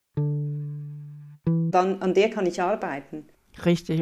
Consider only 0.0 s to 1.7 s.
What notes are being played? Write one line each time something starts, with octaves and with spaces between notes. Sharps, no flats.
D3
E3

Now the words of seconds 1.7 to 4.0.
dann, an der kann ich arbeiten. Richtig,